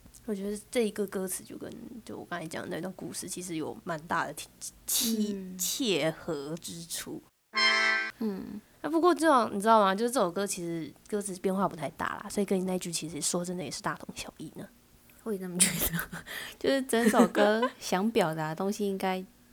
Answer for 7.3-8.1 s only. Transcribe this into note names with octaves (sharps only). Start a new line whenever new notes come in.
A3 E4 G4 C6